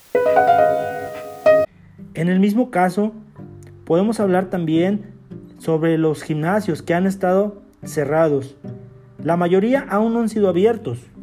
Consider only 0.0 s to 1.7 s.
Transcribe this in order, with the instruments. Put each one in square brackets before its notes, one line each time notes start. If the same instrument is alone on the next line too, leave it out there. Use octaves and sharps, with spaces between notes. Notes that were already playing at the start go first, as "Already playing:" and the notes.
[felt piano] B4
D#5
F#5
F5
D#5
D#5